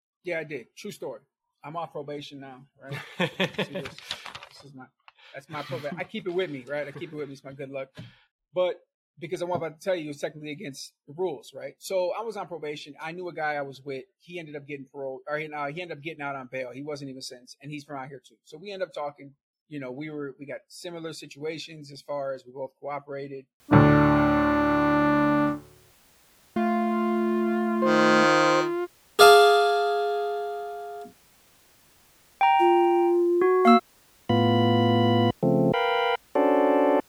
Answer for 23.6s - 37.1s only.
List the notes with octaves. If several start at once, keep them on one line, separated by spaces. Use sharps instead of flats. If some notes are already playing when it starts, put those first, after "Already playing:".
D2 A2 D3 D4
A3 F4
D#3 C5
G#4 D5 F5 G#5 A5
G5 A#5
F4
F#4
A#3 F5 E6
A2 B3 F4 B5
C#3 F3 A3 C4
A#4 B4 F5 G5 B5
C#4 D4 F#4 A4 C5 D5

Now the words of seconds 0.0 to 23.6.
yeah, I did. True story. I'm off probation now, right? this, this is my that's my probation. I keep it with me, right? I keep it with me. It's my good luck. But because I'm about to tell you, it's technically against the rules, right? So I was on probation. I knew a guy I was with. He ended up getting parole, or he, uh, he ended up getting out on bail. He wasn't even sentenced, and he's from out here too. So we end up talking. You know, we were we got similar situations as far as we both cooperated.